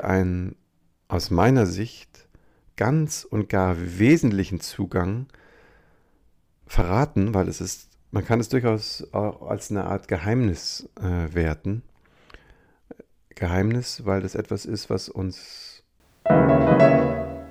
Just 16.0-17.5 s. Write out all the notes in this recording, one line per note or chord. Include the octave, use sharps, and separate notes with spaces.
E5
D#2 C#3 E3 B4 D#5
C#5 E5
D#2 C#3 E3 B4 D#5
C#5 E5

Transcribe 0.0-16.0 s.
einen aus meiner Sicht ganz und gar wesentlichen Zugang verraten, weil es ist man kann es durchaus auch als eine Art Geheimnis äh, werten. Geheimnis, weil das etwas ist, was uns,